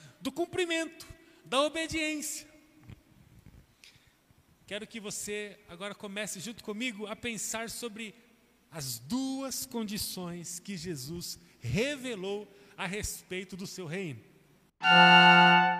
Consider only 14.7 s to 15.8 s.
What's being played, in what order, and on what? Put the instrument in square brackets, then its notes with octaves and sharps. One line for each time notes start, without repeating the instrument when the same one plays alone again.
[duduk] F3 [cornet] F#5 [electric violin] A5 [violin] F6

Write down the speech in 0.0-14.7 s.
do cumprimento, da obediência. Quero que você agora comece junto comigo a pensar sobre as duas condições que Jesus revelou a respeito do seu reino.